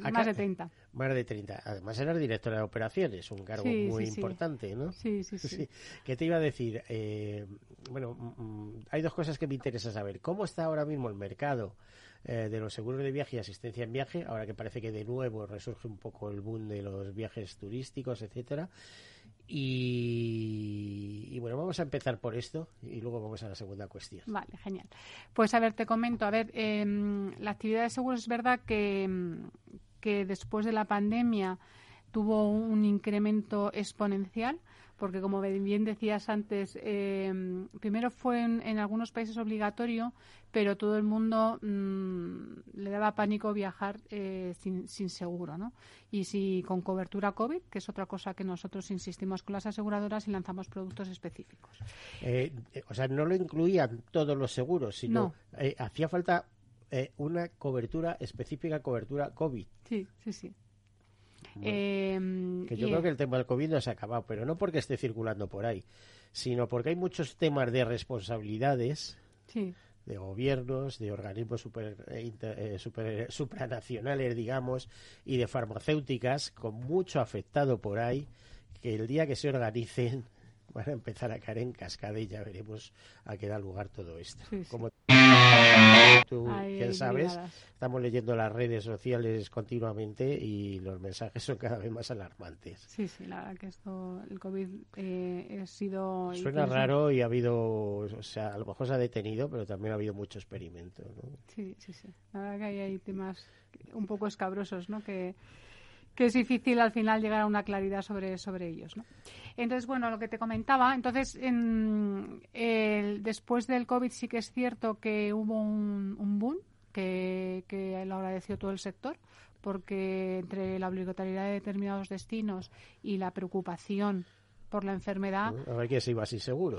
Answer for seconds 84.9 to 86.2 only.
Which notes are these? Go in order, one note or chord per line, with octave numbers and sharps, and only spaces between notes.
C3
B2
A#2
A2
A#2
B2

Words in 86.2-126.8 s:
tú Hay bien sabes, estamos leyendo las redes sociales continuamente y los mensajes son cada vez más alarmantes. Sí, sí, la verdad que esto, el COVID eh, ha sido... Suena raro y ha habido, o sea, a lo mejor se ha detenido, pero también ha habido mucho experimento, ¿no? Sí, sí, sí. La verdad que ahí hay temas un poco escabrosos, ¿no? Que que es difícil al final llegar a una claridad sobre, sobre ellos. ¿no? Entonces, bueno, lo que te comentaba, entonces, en, el, después del COVID sí que es cierto que hubo un, un boom que, que lo agradeció todo el sector, porque entre la obligatoriedad de determinados destinos y la preocupación por la enfermedad. A ver que se iba así seguro.